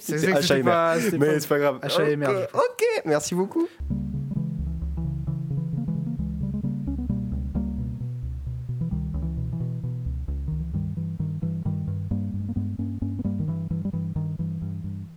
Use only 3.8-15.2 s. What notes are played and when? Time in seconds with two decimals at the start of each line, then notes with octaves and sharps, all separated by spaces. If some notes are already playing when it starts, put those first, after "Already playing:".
Already playing: C#2
3.90 C#3 G3 A#3
4.14 C#3
4.31 G3
4.35 C#3 E3 G#3
4.59 C#2
4.66 E3
4.81 C#2
4.97 E3
5.04 C#3
5.27 C#3 E3
5.50 C#3
5.57 E3
5.73 C#3 A#3
5.88 E3 G#3
5.95 C#3
6.06 A#3
6.19 C#2 E3 G#3
6.41 C#3 G3
6.54 G#3
6.63 C#3 G3 A#3
6.86 C#2 C#4
6.98 B3
7.09 B2 G3 A#3
7.32 C#2
7.54 C#2 G3 A#3
7.78 B2
8.00 B2
8.23 C#2
8.46 B2
8.69 B2
8.81 E3
8.91 C#2 D#3 G3
9.14 C#2
9.22 E3
9.37 B2
9.53 E3
9.60 B2
9.83 B2
10.06 C#2
10.28 C#2
10.48 C#2 D#3
10.60 E3
10.73 G2 D#3 G3
10.97 G2 E3
11.19 G2 D#3
11.42 G2 E3
11.65 G2 D#3 G3
11.87 G2
12.11 G2 G3 A#3
12.34 G2
12.40 G#3
12.49 A#3
12.56 G2 G#3 B3
12.78 G2 A#3 C#4
13.02 G2 A#3 C#4
13.19 B3
13.24 G2 G3 A#3
13.40 D#3
13.47 G2 E3
13.71 G2 E3
13.85 G3
13.93 G2 E3
14.16 G2 D#3
14.39 G2 E3
14.62 G2
14.84 G2